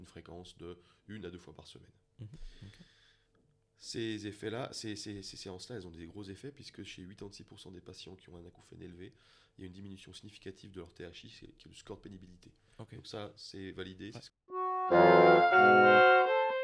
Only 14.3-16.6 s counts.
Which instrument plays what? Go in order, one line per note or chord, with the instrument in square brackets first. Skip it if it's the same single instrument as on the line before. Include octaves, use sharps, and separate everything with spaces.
[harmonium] F#4
[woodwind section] F2 [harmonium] E3 F#3 F4 [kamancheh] F5
[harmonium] G#2 B2 [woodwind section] F#4 F6
[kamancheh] C5
[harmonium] A4 [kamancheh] C5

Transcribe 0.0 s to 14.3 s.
une fréquence de une à deux fois par semaine. Ces effets-là, ces, ces- ces séances-là, elles ont des gros effets puisque chez 86% des patients qui ont un acouphène élevé, il y a une diminution significative de leur THI, qui est le score de pénibilité. Donc ça, c'est validé, Ouais. c'est ce